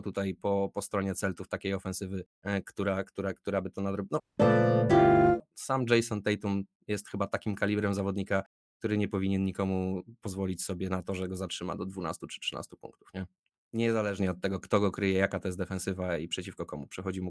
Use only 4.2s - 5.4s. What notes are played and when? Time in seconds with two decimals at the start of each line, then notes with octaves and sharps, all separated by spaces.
4.40 A#2 C#3 F3 G#3 A3 A4 B4 D5
4.89 G1 D2 B2 C#4 E4 F4 G4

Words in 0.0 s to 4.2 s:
tutaj po, po stronie Celtów takiej ofensywy, e, która, która, która by to nadrobiła.